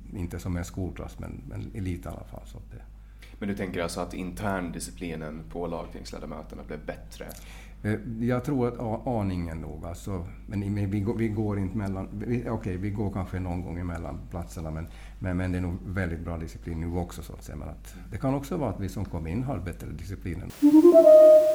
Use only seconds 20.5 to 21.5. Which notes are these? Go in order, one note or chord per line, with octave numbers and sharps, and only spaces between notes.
D4
D#4
F4
E5
D#5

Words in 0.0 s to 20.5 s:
inte som en skolklass, men, men lite i alla fall. Så det. Men du tänker alltså att interndisciplinen på lagtingsledamöterna blev bättre? Eh, jag tror att aningen nog. Alltså, men vi, går, vi går inte mellan... Okej, okay, vi går kanske någon gång emellan platserna men, men, men det är nog väldigt bra disciplin nu också. Så att säga. Men att, det kan också vara att vi som kom in har bättre disciplin än